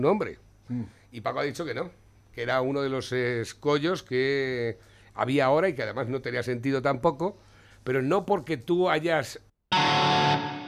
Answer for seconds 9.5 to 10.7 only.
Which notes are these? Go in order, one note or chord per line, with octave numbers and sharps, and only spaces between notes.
D3 F#3